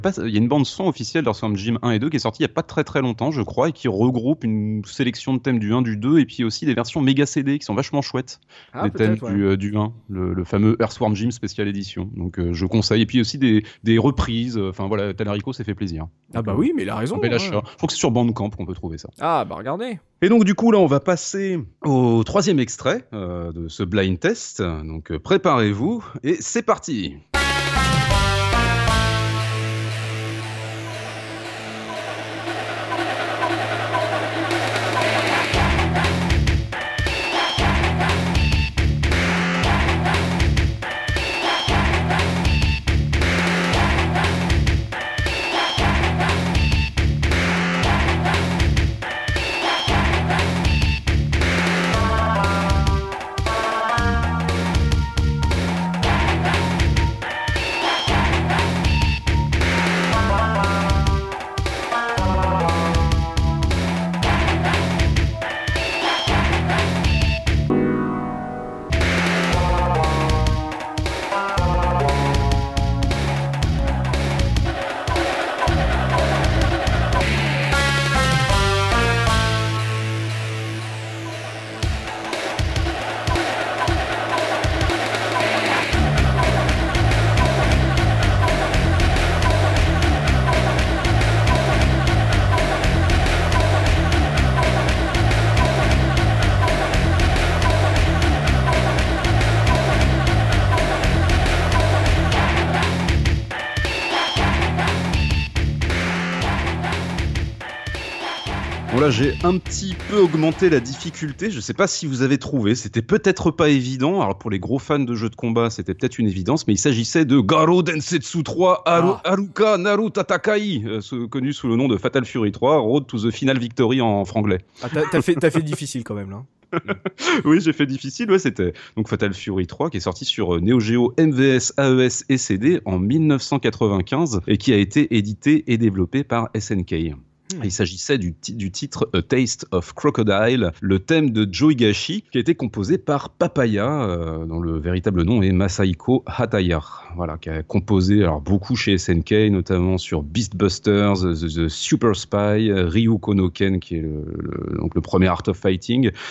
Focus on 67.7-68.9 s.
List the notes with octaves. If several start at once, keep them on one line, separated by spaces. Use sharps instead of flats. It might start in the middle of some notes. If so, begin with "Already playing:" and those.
Already playing: G2 D#3 G#3 B3 F#4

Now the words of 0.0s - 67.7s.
pas, il y a une bande son officielle d'Earthworm Jim 1 et 2 qui est sortie il y a pas très très longtemps, je crois, et qui regroupe une sélection de thèmes du 1, du 2, et puis aussi des versions méga CD qui sont vachement chouettes. Ah, des thèmes du, euh, du 1, le, fameux Earthworm Jim Special Edition. Donc euh, je conseille. Et puis aussi des, des reprises. Enfin voilà, Talarico s'est fait plaisir. Ah bah oui, mais il a raison. Hein. Je crois que c'est sur Bandcamp qu'on peut trouver ça. Ah bah regardez. Et donc du coup là, on va passer au troisième extrait de ce blind test. Donc préparez-vous et c'est parti